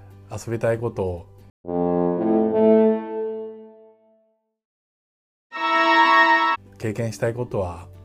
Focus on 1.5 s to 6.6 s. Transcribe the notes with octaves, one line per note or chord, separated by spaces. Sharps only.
F2
A2
A3
E4 A#5 C#6 E6 A#6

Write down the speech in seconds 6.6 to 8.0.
経験したいことは